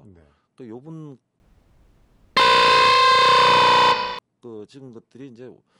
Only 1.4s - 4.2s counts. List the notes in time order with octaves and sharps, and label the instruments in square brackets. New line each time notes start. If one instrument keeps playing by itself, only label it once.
[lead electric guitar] B4 C5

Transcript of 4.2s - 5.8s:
그 찍은 것들이 이제